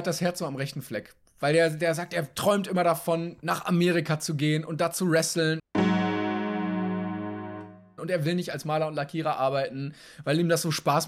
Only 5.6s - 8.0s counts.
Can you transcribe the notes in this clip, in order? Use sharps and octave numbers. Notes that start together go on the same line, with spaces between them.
G#2 F#3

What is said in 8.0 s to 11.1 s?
und er will nicht als Maler und Lackierer arbeiten, weil ihm das so Spaß